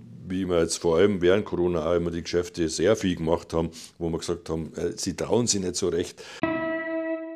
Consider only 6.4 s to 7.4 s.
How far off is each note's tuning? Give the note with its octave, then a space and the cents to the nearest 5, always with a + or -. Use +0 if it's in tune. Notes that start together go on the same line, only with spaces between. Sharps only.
E4 -25